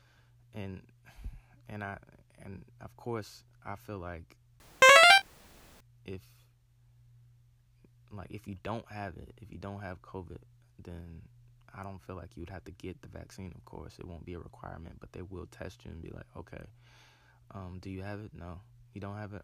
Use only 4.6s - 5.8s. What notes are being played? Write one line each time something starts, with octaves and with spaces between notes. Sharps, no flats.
C5
C#5
E5
F5
G5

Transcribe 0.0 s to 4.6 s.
and and I and of course I feel like